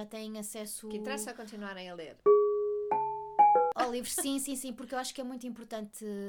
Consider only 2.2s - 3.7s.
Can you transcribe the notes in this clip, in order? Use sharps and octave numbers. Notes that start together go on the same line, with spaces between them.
G#4
A5
G#5
B4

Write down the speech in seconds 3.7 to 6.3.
Ao livro, sim, sim, sim, porque eu acho que é muito importante